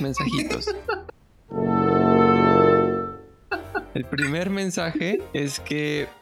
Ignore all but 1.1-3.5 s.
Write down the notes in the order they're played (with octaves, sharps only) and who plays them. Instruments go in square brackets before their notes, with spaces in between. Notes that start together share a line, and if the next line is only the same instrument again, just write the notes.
[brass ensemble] F#1 A#2 F#4 A4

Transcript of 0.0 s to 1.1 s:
mensajitos.